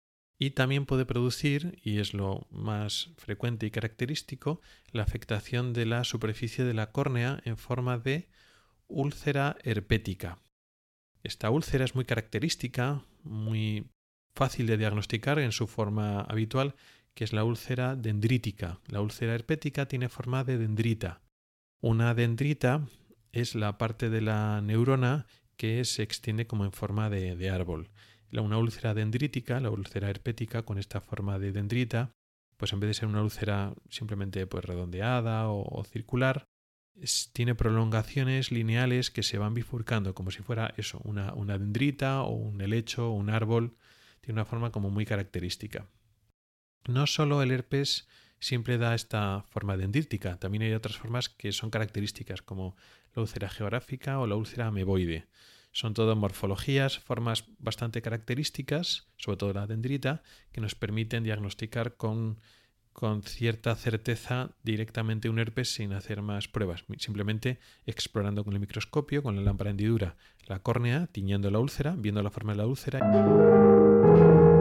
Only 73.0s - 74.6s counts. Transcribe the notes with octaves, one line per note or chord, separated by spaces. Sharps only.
G#2 E5
G4
D#3 G#4
A#4
G#2 G4
D#3
E2 G#4
G#4
A#4
D#3
G#4